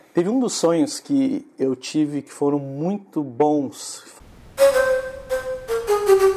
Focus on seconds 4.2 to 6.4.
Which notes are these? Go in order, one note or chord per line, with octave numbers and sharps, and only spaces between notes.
C#5
C5
C5
A#4
G#4
G4
G4